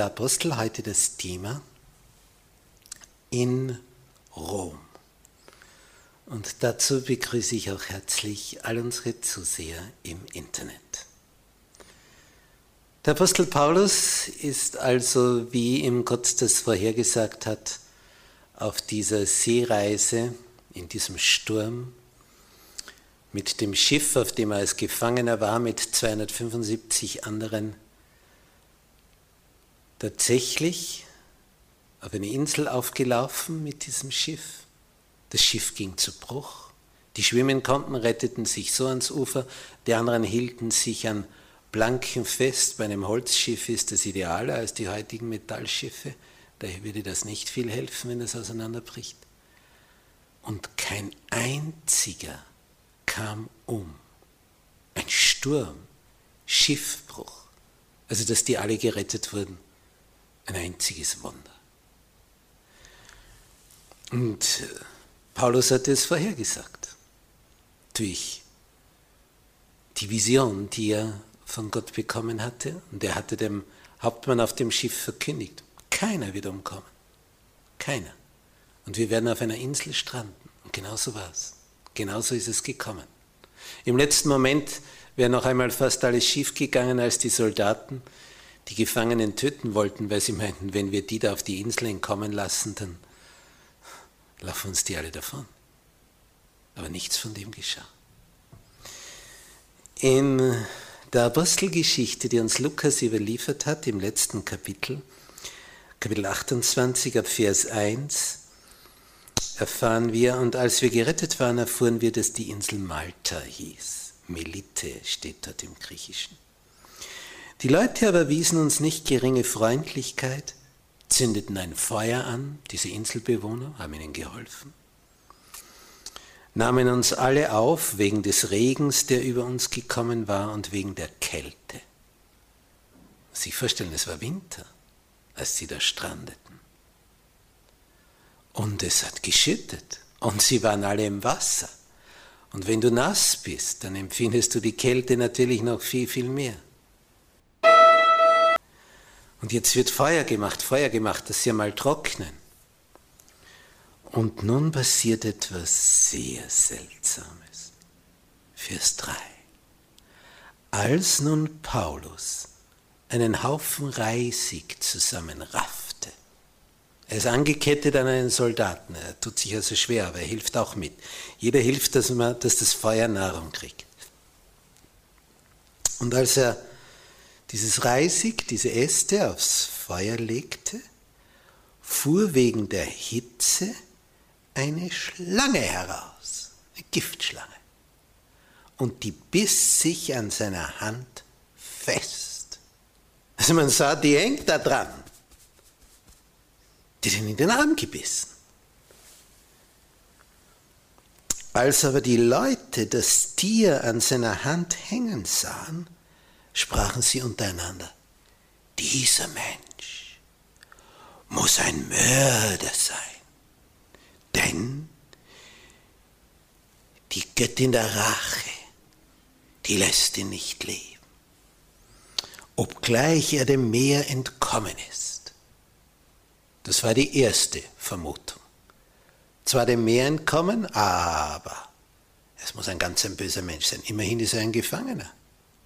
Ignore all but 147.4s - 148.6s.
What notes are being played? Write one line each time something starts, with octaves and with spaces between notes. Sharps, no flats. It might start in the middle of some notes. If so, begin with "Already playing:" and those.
E5
E5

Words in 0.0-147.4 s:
Apostel heute das Thema in Rom. Und dazu begrüße ich auch herzlich all unsere Zuseher im Internet. Der Apostel Paulus ist also, wie ihm Gott das vorhergesagt hat, auf dieser Seereise, in diesem Sturm, mit dem Schiff, auf dem er als Gefangener war, mit 275 anderen, tatsächlich auf eine Insel aufgelaufen mit diesem Schiff das Schiff ging zu Bruch. Die schwimmen konnten, retteten sich so ans Ufer, die anderen hielten sich an Planken fest. Bei einem Holzschiff ist das idealer als die heutigen Metallschiffe. Daher würde das nicht viel helfen, wenn es auseinanderbricht. Und kein einziger kam um. Ein Sturm, Schiffbruch. Also, dass die alle gerettet wurden. Ein einziges Wunder. Und äh, Paulus hatte es vorhergesagt. Durch die Vision, die er von Gott bekommen hatte. Und er hatte dem Hauptmann auf dem Schiff verkündigt. Keiner wird umkommen. Keiner. Und wir werden auf einer Insel stranden. Und genauso war es. Genauso ist es gekommen. Im letzten Moment wäre noch einmal fast alles schiefgegangen, als die Soldaten die Gefangenen töten wollten, weil sie meinten, wenn wir die da auf die Insel entkommen lassen, dann laufen uns die alle davon. Aber nichts von dem geschah. In der Apostelgeschichte, die uns Lukas überliefert hat, im letzten Kapitel, Kapitel 28 ab Vers 1, erfahren wir, und als wir gerettet waren, erfuhren wir, dass die Insel Malta hieß. Melite steht dort im Griechischen. Die Leute aber wiesen uns nicht geringe Freundlichkeit, zündeten ein Feuer an, diese Inselbewohner haben ihnen geholfen, nahmen uns alle auf wegen des Regens, der über uns gekommen war und wegen der Kälte. Sie vorstellen, es war Winter, als sie da strandeten. Und es hat geschüttet und sie waren alle im Wasser. Und wenn du nass bist, dann empfindest du die Kälte natürlich noch viel, viel mehr.